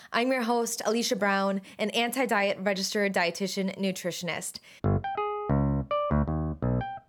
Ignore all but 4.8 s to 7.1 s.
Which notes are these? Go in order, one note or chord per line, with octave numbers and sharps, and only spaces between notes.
G1
G5
G#4
C#2
D5
D2
D#2
B1
G5